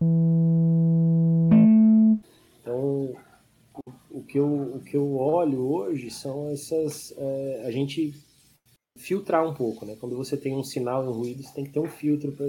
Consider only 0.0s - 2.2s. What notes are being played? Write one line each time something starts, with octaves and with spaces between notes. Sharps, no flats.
E3
A3